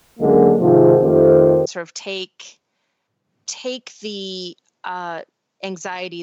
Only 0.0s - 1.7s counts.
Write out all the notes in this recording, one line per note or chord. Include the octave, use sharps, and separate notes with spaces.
C#2 D3 F#3 G#3 A#3
G#2 C3 D#3 F3
F2 D#3 A3 F4 G4 C5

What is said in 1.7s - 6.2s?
sort of take take the uh, anxiety